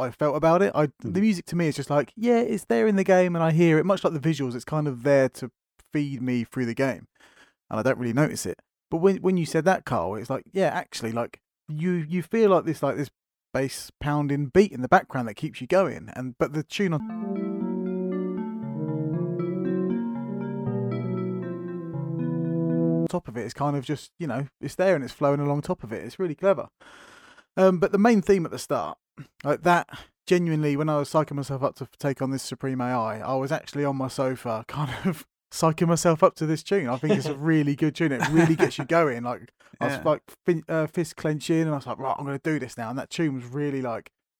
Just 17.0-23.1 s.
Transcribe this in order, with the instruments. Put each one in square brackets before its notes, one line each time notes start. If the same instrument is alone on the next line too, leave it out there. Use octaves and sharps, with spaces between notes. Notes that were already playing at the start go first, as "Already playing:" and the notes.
Already playing: [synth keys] A3
F3
[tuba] G3
[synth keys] E4
[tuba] F#3 [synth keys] A#3
[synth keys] F4
D4
A3
C#3
[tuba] D#3
[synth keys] C#3
[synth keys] E3 [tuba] F3
[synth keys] E4
[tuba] F#3
[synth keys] C4
A#3
C#3
[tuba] G3
[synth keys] A#3
[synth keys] B2 [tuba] G3
[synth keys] E4
[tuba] F#3
[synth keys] E4
[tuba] F3 [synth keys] C4
[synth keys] C4
[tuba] E3
[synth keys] C#3
B3
B3
B3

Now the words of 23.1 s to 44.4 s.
top of it is kind of just you know it's there and it's flowing along top of it. It's really clever. Um, but the main theme at the start, like that, genuinely, when I was psyching myself up to take on this Supreme AI, I was actually on my sofa, kind of psyching myself up to this tune. I think it's a really good tune. It really gets you going. Like I was Yeah. like fin- uh, fist clenching, and I was like, right, I'm going to do this now. And that tune was really like